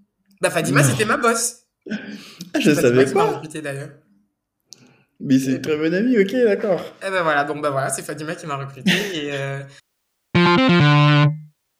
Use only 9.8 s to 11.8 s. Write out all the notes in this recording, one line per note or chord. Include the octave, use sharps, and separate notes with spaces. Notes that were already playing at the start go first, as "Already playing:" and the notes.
F3
F3
C4
F3
D3